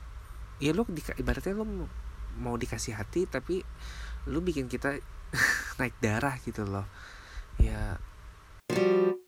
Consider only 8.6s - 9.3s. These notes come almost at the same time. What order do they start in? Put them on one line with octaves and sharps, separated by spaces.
F3 F#4 G3